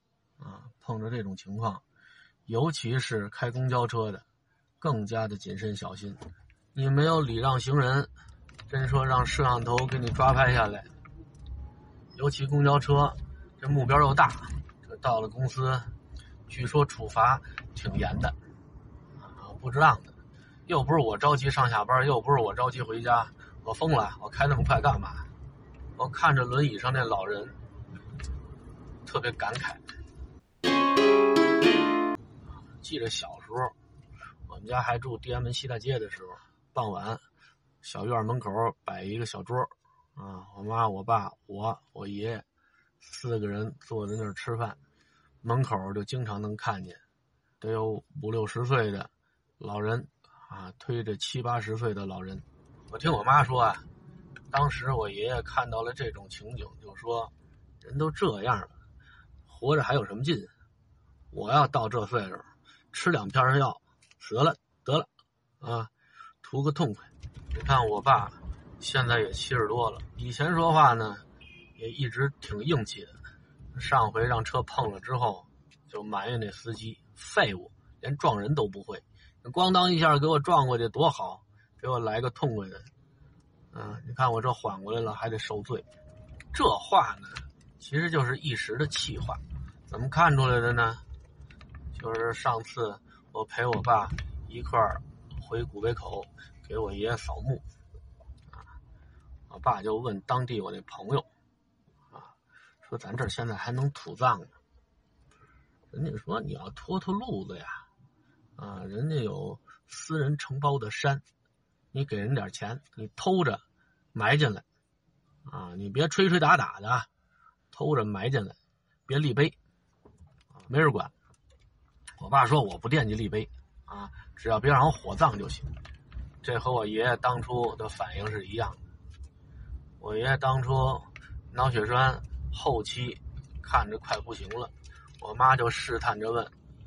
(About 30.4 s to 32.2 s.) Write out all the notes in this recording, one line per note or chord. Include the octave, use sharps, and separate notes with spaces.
C#4 C5 C#5 D#5
G3 C#4 G#4 E5
E4
A3 D4 F4 D#5